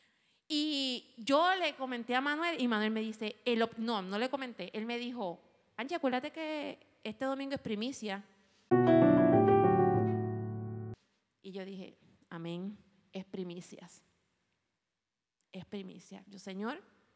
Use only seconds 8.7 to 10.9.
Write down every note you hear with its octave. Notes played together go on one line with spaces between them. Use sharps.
B2 F#4
E4
F#3 D4
E4
A2 G4
G4
F#3 F#4
F#4
A2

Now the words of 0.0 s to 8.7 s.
Y yo le comenté a Manuel y Manuel me dice, no, no le comenté, él me dijo, Angie, acuérdate que este domingo es primicia.